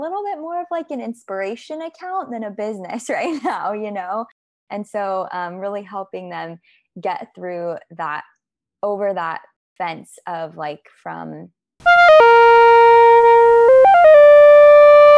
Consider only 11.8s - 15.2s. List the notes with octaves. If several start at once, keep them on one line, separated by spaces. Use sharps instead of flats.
F5
F5
D#5
A#4
A#4
C5
G5
F5
D#5
D5